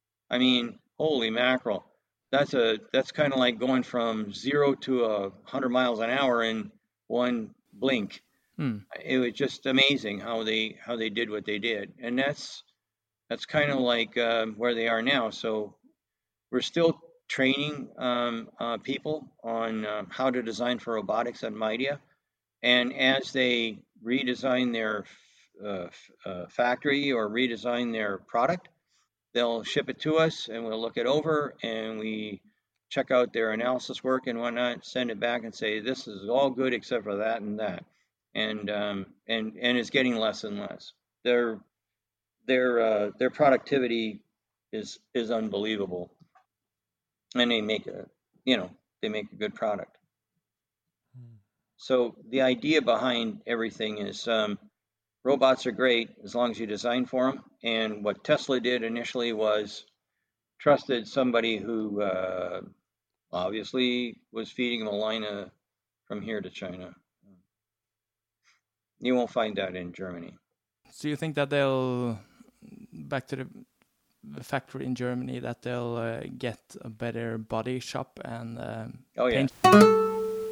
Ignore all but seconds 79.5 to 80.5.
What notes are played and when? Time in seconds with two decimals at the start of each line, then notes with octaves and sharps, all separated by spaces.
79.64 F#4
79.72 G#3
79.81 A4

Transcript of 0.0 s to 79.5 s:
I mean, holy mackerel. That's a that's kind of like going from zero to a hundred miles an hour in one blink. Hmm. It was just amazing how they how they did what they did, and that's that's kind of like uh, where they are now. So we're still training um, uh, people on uh, how to design for robotics at Midea. And as they redesign their uh, uh, factory or redesign their product, they'll ship it to us and we'll look it over and we check out their analysis work and whatnot, send it back and say this is all good except for that and that, and um, and and it's getting less and less. Their their uh, their productivity is is unbelievable, and they make a you know they make a good product. Hmm. So the idea behind everything is um, robots are great as long as you design for them. And what Tesla did initially was trusted somebody who uh, obviously was feeding him a line of, from here to China. You won't find that in Germany. So you think that they'll back to the factory in Germany that they'll uh, get a better body shop and uh, oh, paint